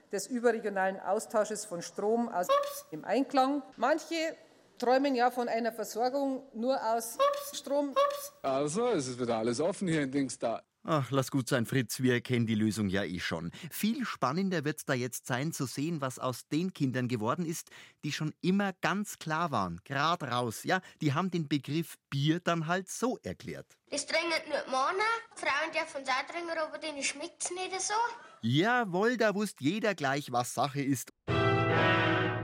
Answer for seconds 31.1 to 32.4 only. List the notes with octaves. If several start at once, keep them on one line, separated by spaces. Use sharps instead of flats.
E1 A2 B3 G4 E5
E3 F#3 D#4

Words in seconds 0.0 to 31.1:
des überregionalen Austausches von Strom aus im Einklang. Manche träumen ja von einer Versorgung nur aus Strom. Also, es ist wieder alles offen hier in Dingsda. Ach, lass gut sein, Fritz, wir kennen die Lösung ja eh schon. Viel spannender wird's da jetzt sein, zu sehen, was aus den Kindern geworden ist, die schon immer ganz klar waren, grad raus, ja, die haben den Begriff Bier dann halt so erklärt. Das trinken nur Männer, Frauen dürfen es auch trinken, aber denen schmeckt es nicht so. Jawohl, da wusste jeder gleich, was Sache ist.